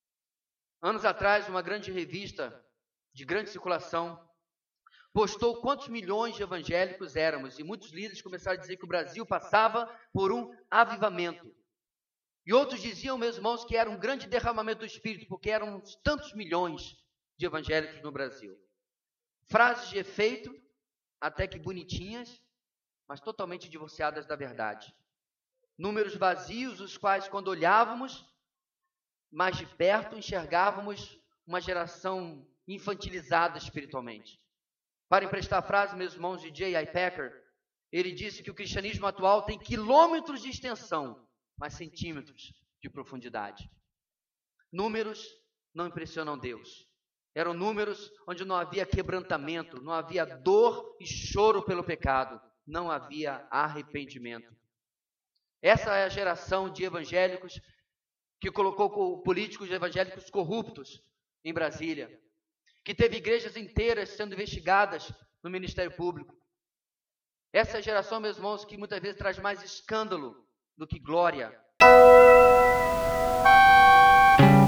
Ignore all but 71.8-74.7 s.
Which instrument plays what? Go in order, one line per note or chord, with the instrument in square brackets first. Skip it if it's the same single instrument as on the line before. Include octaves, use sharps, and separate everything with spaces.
[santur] B3 B4 [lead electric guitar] E5
[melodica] G5 C#6
[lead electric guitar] C#3 G3